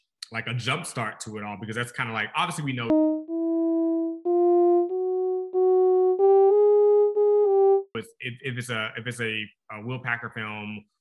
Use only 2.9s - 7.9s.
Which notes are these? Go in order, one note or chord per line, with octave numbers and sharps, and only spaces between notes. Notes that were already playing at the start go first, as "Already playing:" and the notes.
Already playing: D#4
E4
F4
F#4
F#4
G4
G#4
G#4
G4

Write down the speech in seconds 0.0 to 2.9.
like a jump start to it all because that's kind of like obviously we know